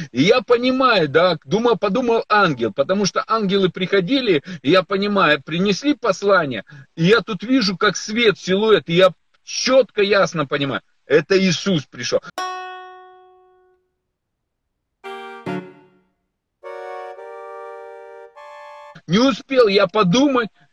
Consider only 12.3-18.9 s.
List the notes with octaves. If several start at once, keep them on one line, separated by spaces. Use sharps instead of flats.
F#4
A#3 G4
D3 F#3 A#3 C#4 F5
F#4 A#4 C#5 D5 F#5
G4 A#4 D5
D5 G#5 A5 C6 C#6